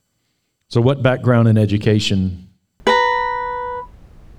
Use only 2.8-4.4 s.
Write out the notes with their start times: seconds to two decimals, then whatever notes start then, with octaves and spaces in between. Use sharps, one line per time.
2.87 B4 A#5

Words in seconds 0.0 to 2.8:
So what background in education